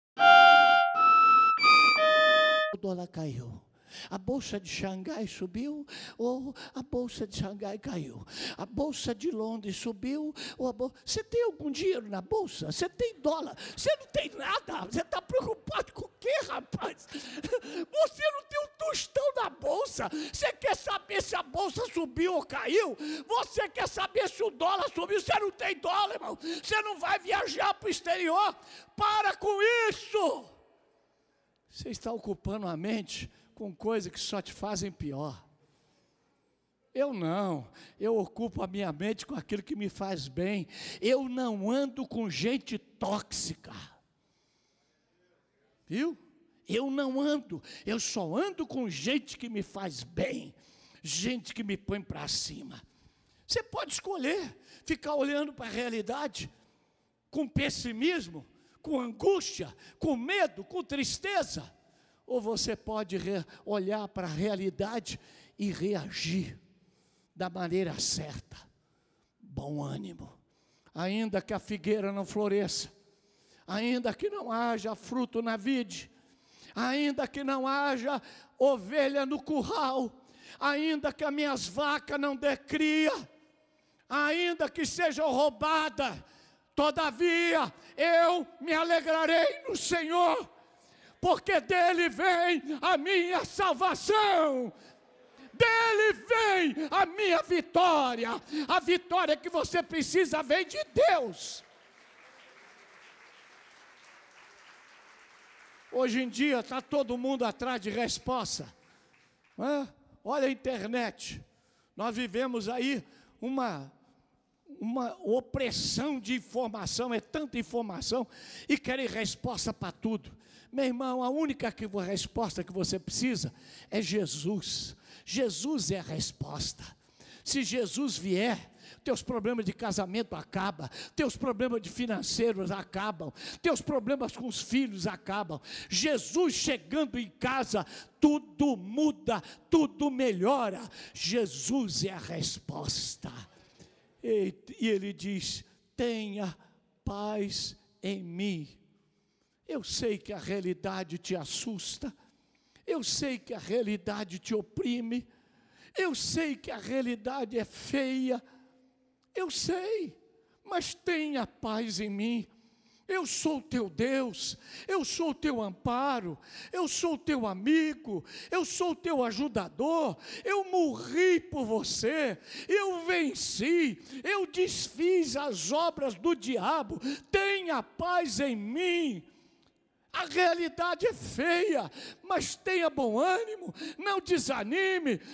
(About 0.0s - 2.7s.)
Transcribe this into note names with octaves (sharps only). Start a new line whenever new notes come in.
F5 G5
E6
D#6 D7
D#5 A6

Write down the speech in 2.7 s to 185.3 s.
o dólar caiu? A bolsa de Xangai subiu ou a bolsa de Xangai caiu? A bolsa de Londres subiu ou a bolsa. Você tem algum dinheiro na bolsa? Você tem dólar? Você não tem nada? Você está preocupado com o quê, rapaz? Você não tem um tostão na bolsa? Você quer saber se a bolsa subiu ou caiu? Você quer saber se o dólar subiu? Você não tem dólar, irmão. Você não vai viajar para o exterior. Para com isso! Você está ocupando a mente com coisas que só te fazem pior. Eu não, eu ocupo a minha mente com aquilo que me faz bem. Eu não ando com gente tóxica. Viu? Eu não ando, eu só ando com gente que me faz bem, gente que me põe para cima. Você pode escolher ficar olhando para a realidade com pessimismo, com angústia, com medo, com tristeza ou você pode olhar para a realidade e reagir da maneira certa. Bom ânimo. Ainda que a figueira não floresça, ainda que não haja fruto na vide, ainda que não haja ovelha no curral, ainda que as minhas vacas não dê cria, ainda que sejam roubadas, todavia eu me alegrarei no Senhor porque dele vem a minha salvação. Dele vem a minha vitória. A vitória que você precisa vem de Deus. Hoje em dia está todo mundo atrás de resposta. Olha a internet. Nós vivemos aí uma uma opressão de informação, é tanta informação, e querem resposta para tudo. Meu irmão, a única que, resposta que você precisa é Jesus. Jesus é a resposta. Se Jesus vier, teus problemas de casamento acabam, teus problemas de financeiros acabam, teus problemas com os filhos acabam. Jesus chegando em casa, tudo muda, tudo melhora. Jesus é a resposta. E, e ele diz: tenha paz em mim. Eu sei que a realidade te assusta, eu sei que a realidade te oprime, eu sei que a realidade é feia, eu sei, mas tenha paz em mim. Eu sou teu Deus, eu sou teu amparo, eu sou teu amigo, eu sou teu ajudador, eu morri por você, eu venci, eu desfiz as obras do diabo, tenha paz em mim. A realidade é feia, mas tenha bom ânimo, não desanime,